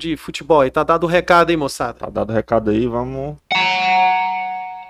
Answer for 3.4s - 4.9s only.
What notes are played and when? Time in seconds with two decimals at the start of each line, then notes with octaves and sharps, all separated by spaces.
3.52 F#5 A#5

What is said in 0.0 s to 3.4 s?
de futebol. E tá dado o recado aí, moçada. Tá dado o recado aí, vamos